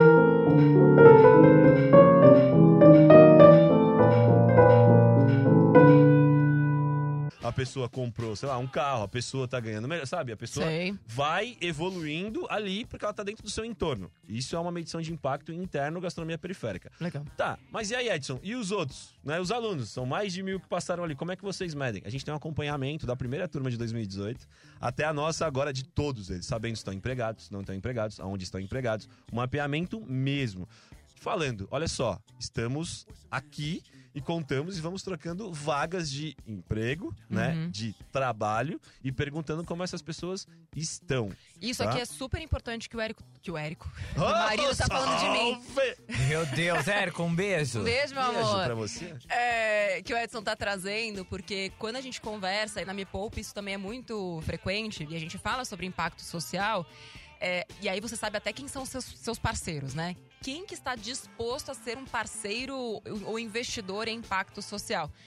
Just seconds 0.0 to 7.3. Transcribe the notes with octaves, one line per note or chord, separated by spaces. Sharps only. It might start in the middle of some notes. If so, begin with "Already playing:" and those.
Already playing: E3 A#4
A3 C4
D3
F#3 A3 C4
A#4
C3 A4
B4
D#3 G#3 C4
C5
C#3 C5
F3 A#3 C#5
C3 D5
E3 G#3
D#3 D5
F#3 A#3 D#5
E3 D5
A3 C4
A#2 B4
F3 A#3
C5
A#2 B4
F3 A#3
C#3
E3 A3 C4
D3 B4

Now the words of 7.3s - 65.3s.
A pessoa comprou, sei lá, um carro, a pessoa tá ganhando melhor, sabe? A pessoa Sei. vai evoluindo ali porque ela tá dentro do seu entorno. Isso é uma medição de impacto interno gastronomia periférica. Legal. Tá, mas e aí, Edson? E os outros? Né? Os alunos, são mais de mil que passaram ali. Como é que vocês medem? A gente tem um acompanhamento da primeira turma de 2018 até a nossa agora de todos eles, sabendo se estão empregados, se não estão empregados, aonde estão empregados. Um mapeamento mesmo. Falando, olha só, estamos aqui e contamos e vamos trocando vagas de emprego, né? De trabalho e perguntando como essas pessoas estão. Isso tá? aqui é super importante que o Érico. Que o Érico. o marido tá falando de mim. Meu Deus, Érico, um beijo. Um beijo, meu Beijo amor. pra você. É, que o Edson tá trazendo, porque quando a gente conversa, e na Me Poupe isso também é muito frequente, e a gente fala sobre impacto social, é, e aí você sabe até quem são seus, seus parceiros, né? Quem que está disposto a ser um parceiro ou investidor em impacto social?